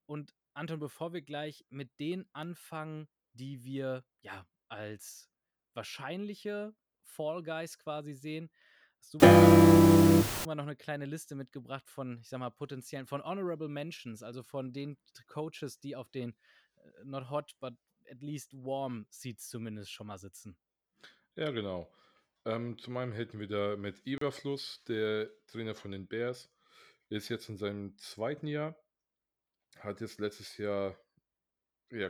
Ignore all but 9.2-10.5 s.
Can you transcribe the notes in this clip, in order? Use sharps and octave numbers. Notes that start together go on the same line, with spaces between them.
G2 E3 F4 D#5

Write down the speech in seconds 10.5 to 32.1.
mal noch 'ne kleine Liste mitgebracht von, ich sage mal, potenziellen von Honorable Mentions, also von den Coaches, die auf den, äh, not hot, but at least warm Seats zumindest schon mal sitzen. Ja, genau. Ähm, zum einen hätten wir da Matt Eberflus, der Trainer von den Bears, ist jetzt in seinem 2. Jahr, hat jetzt letztes Jahr, ja,